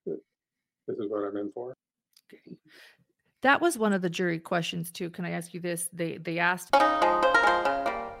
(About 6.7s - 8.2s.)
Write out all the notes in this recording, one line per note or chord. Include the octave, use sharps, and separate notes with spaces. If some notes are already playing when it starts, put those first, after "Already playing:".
C#4
C#3 D#4
F3 G#3
C#3 C5
A#4
F3 G#3 C5
C#3
G3 A#3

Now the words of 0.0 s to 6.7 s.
This is what I'm in for. Okay. That was one of the jury questions too. Can I ask you this? They they asked